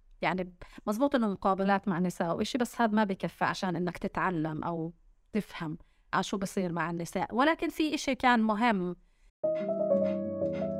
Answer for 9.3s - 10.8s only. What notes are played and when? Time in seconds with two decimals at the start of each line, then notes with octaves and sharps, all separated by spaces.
9.43 E3 D#5
9.60 G3
9.68 E5
9.76 E3 D#5
9.90 G2 C#5
10.01 D#5
10.09 E3
10.25 G2
10.41 E2 C#5
10.57 G3 E5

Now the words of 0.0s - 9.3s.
يعني مزبوط إنه مقابلات مع نساء وإشي بس هذا ما بكفي عشان إنك تتعلم أو تفهم على شو بصير مع النساء. ولكن في إشي كان مهم